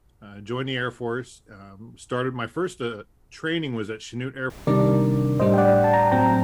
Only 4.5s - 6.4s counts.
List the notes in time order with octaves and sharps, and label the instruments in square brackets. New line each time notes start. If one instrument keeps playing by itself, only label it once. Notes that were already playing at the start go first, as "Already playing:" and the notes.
[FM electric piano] C3 D#3 G3 D4 A#4 D5
A2 G3 D4 C5 D#5
G5
D5 F#5
A5
G5 A#5
A2 F#3 C4 G5 A#5